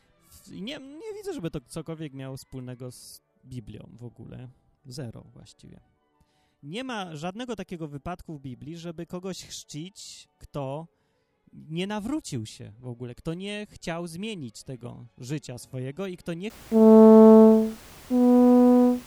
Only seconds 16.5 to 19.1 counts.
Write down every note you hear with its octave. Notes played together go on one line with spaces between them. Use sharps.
A3
B3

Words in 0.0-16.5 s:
Nie, nie widzę, żeby to cokolwiek miało wspólnego z Biblią w ogóle. Zero właściwie. Nie ma żadnego takiego wypadku w Biblii, żeby kogoś chrzcić, kto nie nawrócił się w ogóle, kto nie chciał zmienić tego życia swojego i kto nie